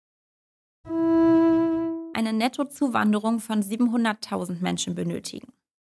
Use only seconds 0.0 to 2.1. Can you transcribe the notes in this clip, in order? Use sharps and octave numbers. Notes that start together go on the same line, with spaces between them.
E4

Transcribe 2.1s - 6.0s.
eine Nettozuwanderung von 700.000 Menschen benötigen.